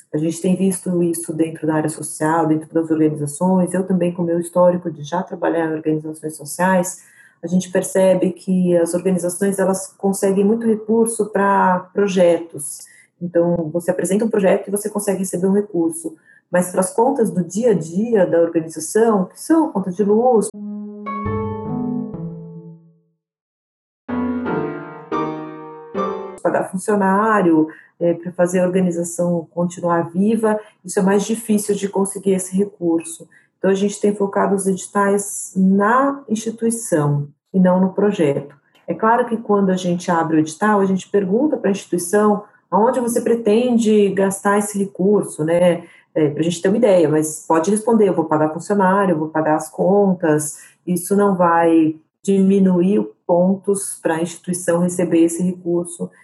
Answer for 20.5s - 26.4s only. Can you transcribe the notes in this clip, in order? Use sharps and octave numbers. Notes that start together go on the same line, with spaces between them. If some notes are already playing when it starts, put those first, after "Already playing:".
G#3
C#5
G2 A#2 A4
D#3 A3 B3
E3
F2 B3 C#4
D3 D#3 F3 A3
D#3 D#4 F#4 G5 D6
G3 F#4 A4 C5 D6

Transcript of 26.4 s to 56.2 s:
pagar funcionário, é, para fazer a organização continuar viva, isso é mais difícil de conseguir esse recurso. Então, a gente tem focado os editais na instituição e não no projeto. É claro que quando a gente abre o edital, a gente pergunta para a instituição aonde você pretende gastar esse recurso, né? É, para a gente ter uma ideia, mas pode responder, eu vou pagar funcionário, eu vou pagar as contas, isso não vai diminuir pontos para a instituição receber esse recurso.